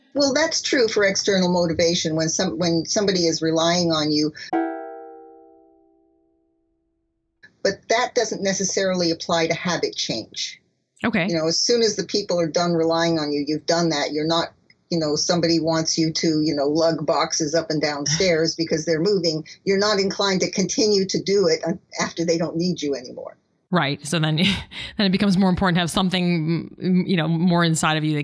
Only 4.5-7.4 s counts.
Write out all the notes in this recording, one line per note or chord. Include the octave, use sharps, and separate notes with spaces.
E4 G4 A#4 F#5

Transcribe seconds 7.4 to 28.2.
but that doesn't necessarily apply to habit change. Okay. You know, as soon as the people are done relying on you, you've done that. You're not, you know, somebody wants you to, you know, lug boxes up and down stairs because they're moving. You're not inclined to continue to do it after they don't need you anymore. Right. So then, then it becomes more important to have something, you know, more inside of you that